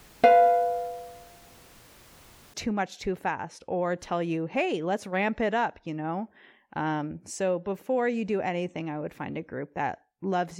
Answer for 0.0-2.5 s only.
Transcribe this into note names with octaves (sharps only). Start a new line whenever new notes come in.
B4 F5